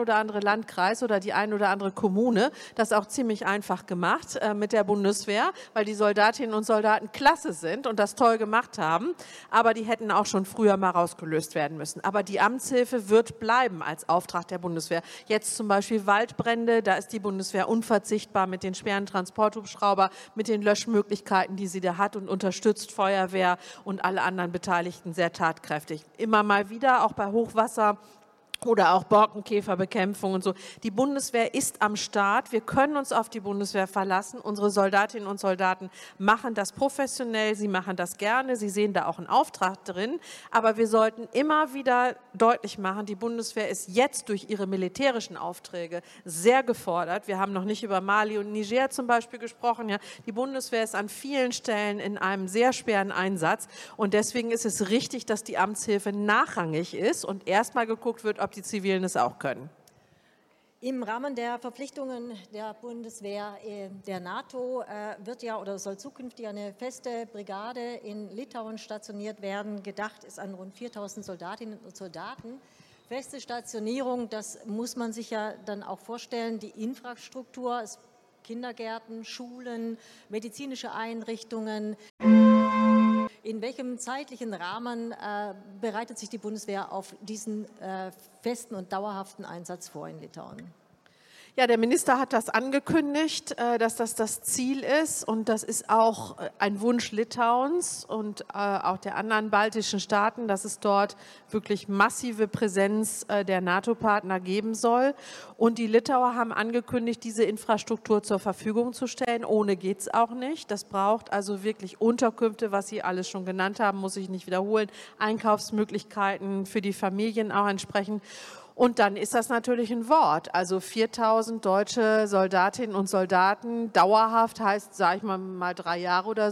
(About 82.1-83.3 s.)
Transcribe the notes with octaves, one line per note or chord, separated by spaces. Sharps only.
A3 C5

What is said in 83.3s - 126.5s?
In welchem zeitlichen Rahmen äh, bereitet sich die Bundeswehr auf diesen äh, festen und dauerhaften Einsatz vor in Litauen? Ja, der Minister hat das angekündigt, äh, dass das das Ziel ist und das ist auch äh, ein Wunsch Litauens und äh, auch der anderen baltischen Staaten, dass es dort wirklich massive Präsenz der NATO-Partner geben soll. Und die Litauer haben angekündigt, diese Infrastruktur zur Verfügung zu stellen. Ohne geht es auch nicht. Das braucht also wirklich Unterkünfte, was Sie alles schon genannt haben, muss ich nicht wiederholen, Einkaufsmöglichkeiten für die Familien auch entsprechend. Und dann ist das natürlich ein Wort. Also 4000 deutsche Soldatinnen und Soldaten dauerhaft heißt, sage ich mal, mal drei Jahre oder